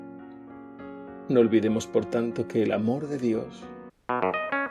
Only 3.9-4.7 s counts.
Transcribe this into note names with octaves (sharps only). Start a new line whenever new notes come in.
B2
F#2
D#5
C#4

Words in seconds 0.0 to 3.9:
No olvidemos, por tanto, que el amor de Dios